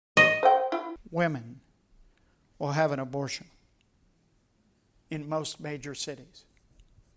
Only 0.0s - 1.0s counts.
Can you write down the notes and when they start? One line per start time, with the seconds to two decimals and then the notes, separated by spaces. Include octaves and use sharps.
0.17 D#5
0.43 C5 G5
0.72 E4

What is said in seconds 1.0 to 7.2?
women will have an abortion in most major cities.